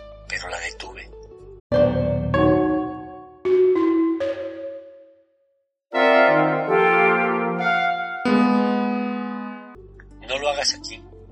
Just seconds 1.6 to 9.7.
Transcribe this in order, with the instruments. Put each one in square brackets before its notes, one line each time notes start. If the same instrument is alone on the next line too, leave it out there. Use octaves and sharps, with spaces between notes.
[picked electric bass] D#1 B1 B3 [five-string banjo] F#3 C5 D5
[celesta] D#4 F#4 F#5 [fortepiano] C#5
[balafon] F#4
E4
C#5
[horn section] C4 A#4 E5 [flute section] F4 D5 F#5
[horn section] D#3 C4
[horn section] F3 A#3 [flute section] F4 G4 A4
[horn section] F5 [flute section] F#5
[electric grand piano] G#3 B3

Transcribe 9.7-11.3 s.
No lo hagas aquí.